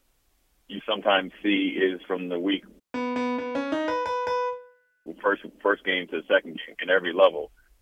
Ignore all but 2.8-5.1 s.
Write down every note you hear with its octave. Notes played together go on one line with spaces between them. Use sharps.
B3
B3
B3
C#4
D#4
B4
B4
B4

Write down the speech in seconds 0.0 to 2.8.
you sometimes see is from the week